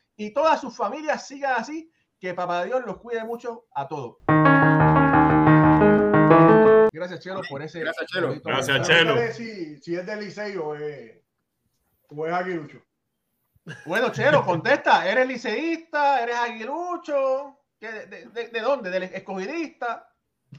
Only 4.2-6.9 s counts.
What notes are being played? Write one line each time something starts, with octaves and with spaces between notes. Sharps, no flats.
D#3
C#4
D#3
D#2
C#4
D#2
D#2
D#3
D#2
G#3
G#3
D#3
E3
A3
A3